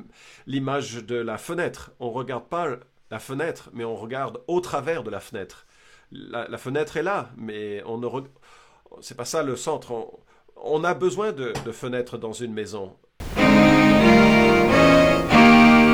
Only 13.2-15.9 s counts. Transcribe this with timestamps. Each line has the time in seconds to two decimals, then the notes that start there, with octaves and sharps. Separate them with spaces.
13.35 D3 G#3 C4 D#4
13.98 D#3 G3 A3 F4 A#4
14.68 E2 A#2 C#4 C5 D#5
15.28 D#3 A#3 G4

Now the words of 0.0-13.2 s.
l'image de la fenêtre. On ne regarde pas la fenêtre, mais on regarde au travers de la fenêtre. La, fenêtre est là, mais on ne c'est pas ça le centre. On, a besoin de, fenêtres dans une maison.